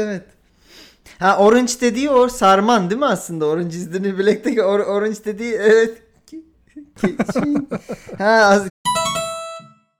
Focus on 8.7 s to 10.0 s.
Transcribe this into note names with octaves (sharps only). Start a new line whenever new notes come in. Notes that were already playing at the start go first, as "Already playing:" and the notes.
B5
E5
C#6
E5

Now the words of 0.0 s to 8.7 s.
evet. Ha Orange dediği o sarman değil mi aslında Orange is the New Black'teki or- Orange dediği evet. Şey- ha